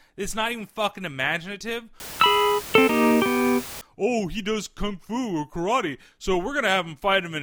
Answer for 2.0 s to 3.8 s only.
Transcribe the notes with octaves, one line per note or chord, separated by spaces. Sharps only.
G#4 B5 E6
C4 A4
A#3 D#4 G4
B3 G4